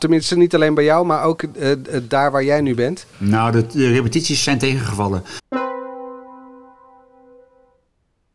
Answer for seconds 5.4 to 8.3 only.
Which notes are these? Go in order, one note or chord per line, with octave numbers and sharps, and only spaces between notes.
C4 B4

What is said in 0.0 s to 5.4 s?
Tenminste, niet alleen bij jou, maar ook eh, eh, daar waar jij nu bent. Nou, de, de repetities zijn tegengevallen.